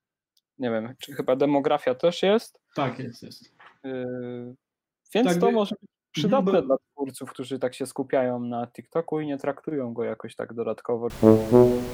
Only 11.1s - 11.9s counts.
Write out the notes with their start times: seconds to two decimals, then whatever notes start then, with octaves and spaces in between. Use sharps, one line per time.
11.22 A2
11.52 B2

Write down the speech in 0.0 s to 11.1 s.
nie wiem, czy chyba demografia też jest. Tak, jest, jest. E, więc tak to by... może być przydatne mhm, bo... dla twórców, którzy tak się skupiają na TikToku i nie traktują go jakoś tak dodatkowo